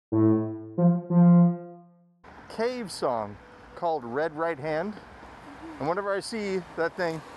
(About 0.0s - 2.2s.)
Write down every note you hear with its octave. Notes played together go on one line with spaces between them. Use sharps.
A2
F3
F3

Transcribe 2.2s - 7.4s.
Cave song called Red Right Hand. And whenever I see that thing,